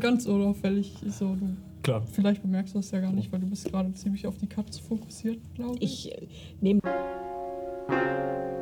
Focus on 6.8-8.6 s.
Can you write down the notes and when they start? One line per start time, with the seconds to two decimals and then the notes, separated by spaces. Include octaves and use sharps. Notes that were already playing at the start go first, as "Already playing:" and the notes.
6.84 F#3 C#4 F4
7.89 C#3 F#3 C4 F4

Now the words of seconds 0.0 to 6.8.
ganz unauffällig. So, du, Klar. vielleicht bemerkst du das ja gar nicht, weil du bist gerade ziemlich auf die Katze fokussiert, glaube ich. Ich äh, nehme